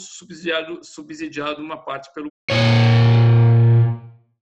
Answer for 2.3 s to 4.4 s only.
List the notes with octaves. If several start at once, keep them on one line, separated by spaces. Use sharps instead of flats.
A#2 C#5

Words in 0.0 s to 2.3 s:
subsidiado, subsidiado uma parte pelo